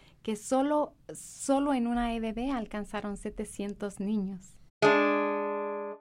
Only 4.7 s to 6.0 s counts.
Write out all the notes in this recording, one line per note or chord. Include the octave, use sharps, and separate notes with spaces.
G#3 D4